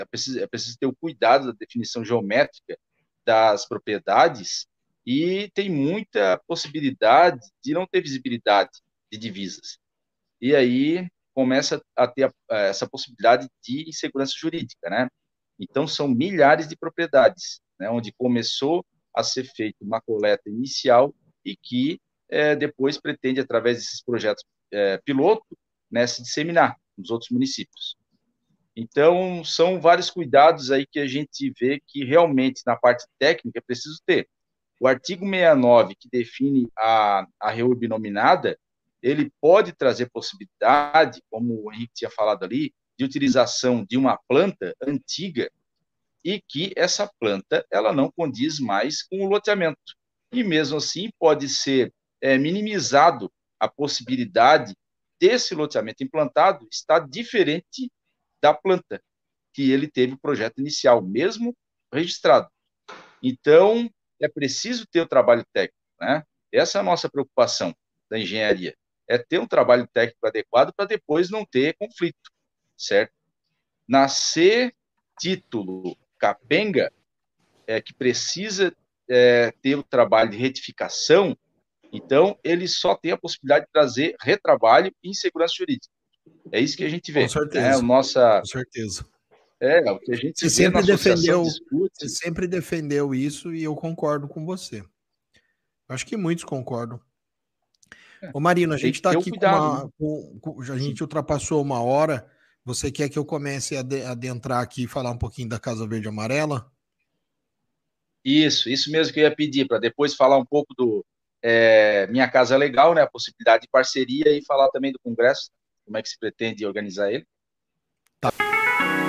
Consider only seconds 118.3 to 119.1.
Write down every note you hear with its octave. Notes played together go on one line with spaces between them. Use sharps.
G#4
A4
B4
D#3 F#3 C#4 C#5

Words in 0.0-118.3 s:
preciso, é preciso ter o cuidado da definição geométrica das propriedades e tem muita possibilidade de não ter visibilidade de divisas. E aí começa a ter a, essa possibilidade de insegurança jurídica, né? Então são milhares de propriedades, né, onde começou a ser feita uma coleta inicial e que é, depois pretende, através desses projetos é, piloto, né, se disseminar nos outros municípios. Então, são vários cuidados aí que a gente vê que realmente na parte técnica é preciso ter. O artigo 69, que define a, a reurb nominada, ele pode trazer possibilidade, como o Henrique tinha falado ali, de utilização de uma planta antiga e que essa planta ela não condiz mais com o loteamento. E mesmo assim pode ser é, minimizado a possibilidade desse loteamento implantado estar diferente da planta que ele teve o projeto inicial, mesmo registrado. Então, é preciso ter o trabalho técnico, né? Essa é a nossa preocupação da engenharia, é ter um trabalho técnico adequado para depois não ter conflito, certo? Nascer título capenga, é, que precisa é, ter o trabalho de retificação, então ele só tem a possibilidade de trazer retrabalho e insegurança jurídica. É isso que a gente vê. Com certeza. Né? Nossa... Com certeza. É, o que a gente você sempre defendeu, discute... Você sempre defendeu isso e eu concordo com você. Acho que muitos concordam. É. Ô Marino, a gente está aqui com, uma, né? com, com, A gente ultrapassou uma hora. Você quer que eu comece a adentrar aqui e falar um pouquinho da Casa Verde Amarela? Isso, isso mesmo que eu ia pedir, para depois falar um pouco do é, Minha Casa Legal, né? A possibilidade de parceria e falar também do Congresso, como é que se pretende organizar ele. Tá.